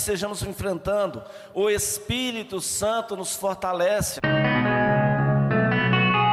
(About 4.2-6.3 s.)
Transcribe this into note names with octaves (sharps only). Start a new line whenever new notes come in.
C#2 D#4
B3
B2
G#3
C#2
C#2
B1 A3
B3
B1
F#4
G#4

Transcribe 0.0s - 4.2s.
estejamos enfrentando, o Espírito Santo nos fortalece,